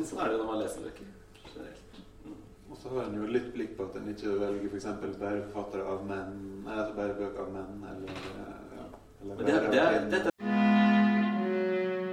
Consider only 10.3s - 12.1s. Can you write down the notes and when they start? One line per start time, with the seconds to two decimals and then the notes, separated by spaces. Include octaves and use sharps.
10.41 G#3 B3 F4
11.36 F#3